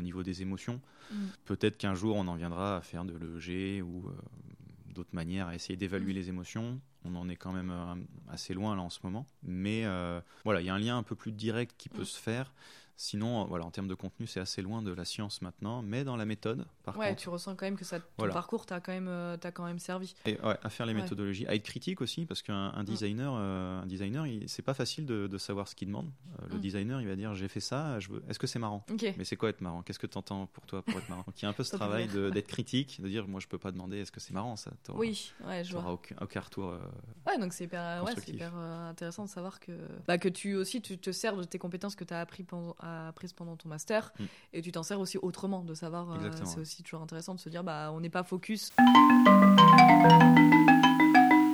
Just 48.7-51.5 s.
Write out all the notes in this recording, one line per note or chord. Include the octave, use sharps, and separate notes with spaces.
B3
B5
D4 C6
B3
G3 C6
G3
E3 C6
C6
B3
F#5
D4 F5
F5
E3
A#5
B3 B5
D4
D#4 A5
C4
C4 B5
D#4
C4 F#5
D#4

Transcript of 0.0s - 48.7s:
au niveau des émotions, Mm. peut-être qu'un jour on en viendra à faire de l'EG ou d'autres manières à essayer d'évaluer Mm. les émotions. On en est quand même euh, assez loin là en ce moment. Mais euh, voilà, il y a un lien un peu plus direct qui peut Mm. se faire. Sinon, euh, voilà, en termes de contenu, c'est assez loin de la science maintenant. Mais dans la méthode, par Ouais, contre, tu ressens quand même que ça, ton Voilà. parcours t'a quand même, euh, quand même servi. et, ouais, à faire les Ouais. méthodologies, à être critique aussi, parce qu'un un designer, euh, un designer, c'est pas facile de, de savoir ce qu'il demande. Euh, le Mm. designer, il va dire j'ai fait ça, je veux... est-ce que c'est marrant. Mais c'est quoi être marrant? Qu'est-ce que tu entends pour toi pour être marrant? Donc il y a un peu ce travail d'être critique, de dire moi je peux pas demander est-ce que c'est marrant ça? Oui, ouais, je vois. aucun, aucun retour. euh, Ouais, donc c'est hyper, ouais, hyper intéressant de savoir que, bah, que tu aussi tu te sers de tes compétences que tu as appris pendant, apprises pendant ton master Mm. et tu t'en sers aussi autrement, de savoir. euh, c'est aussi toujours intéressant de se dire, bah, on n'est pas focus.